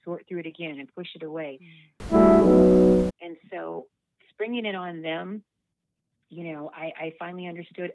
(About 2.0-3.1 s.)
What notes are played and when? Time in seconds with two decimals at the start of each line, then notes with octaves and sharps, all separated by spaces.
2.12 G3 A3 D4 E4 F#4 G#4
2.42 F#3 B3 D#4